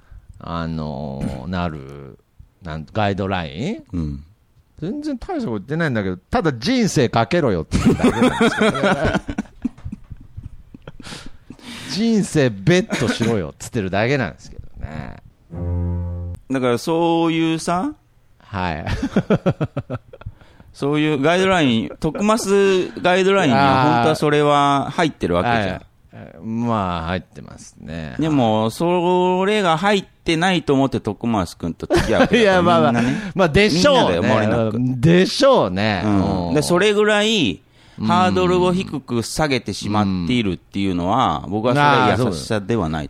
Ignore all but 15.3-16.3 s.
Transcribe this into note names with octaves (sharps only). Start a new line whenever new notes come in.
F2